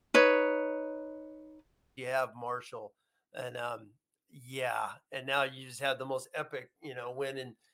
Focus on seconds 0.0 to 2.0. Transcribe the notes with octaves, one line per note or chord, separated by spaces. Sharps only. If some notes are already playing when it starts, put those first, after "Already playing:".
D#4 B4 C#5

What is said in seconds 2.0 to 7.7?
You have Marshall. And um, yeah, and now you just had the most epic, you know, win in